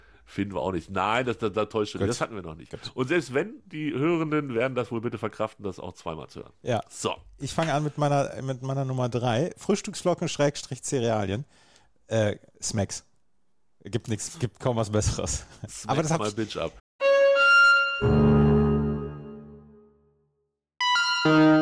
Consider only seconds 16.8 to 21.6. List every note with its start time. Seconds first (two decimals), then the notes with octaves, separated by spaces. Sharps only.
17.01 C#5
17.36 F6
18.01 D2 G#4
20.81 B5
20.95 F6
21.25 D#3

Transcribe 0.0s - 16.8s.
finden wir auch nicht. Nein, das, das, das täuscht schon. Das hatten wir noch nicht. Und selbst wenn, die Hörenden werden das wohl bitte verkraften, das auch zweimal zu hören. Ja. So. Ich fange an mit meiner, mit meiner Nummer 3. Frühstücksflocken Schrägstrich Cerealien. Äh, Smacks. Gibt nichts, gibt kaum was Besseres. aber das habe ich,